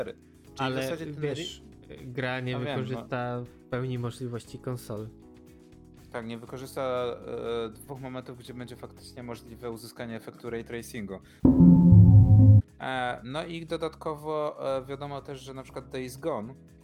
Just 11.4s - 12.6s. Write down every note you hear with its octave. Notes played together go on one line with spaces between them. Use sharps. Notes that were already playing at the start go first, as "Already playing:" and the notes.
C4
F3
F3
G#2
G#2
G#2
C4